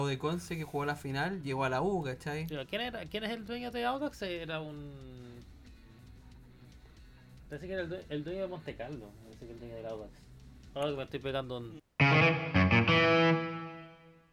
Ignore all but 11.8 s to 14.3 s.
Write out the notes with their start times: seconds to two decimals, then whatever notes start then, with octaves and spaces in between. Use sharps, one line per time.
12.01 C#3
12.11 D#3
12.22 E3
12.55 F#2
12.72 A#2
12.89 E3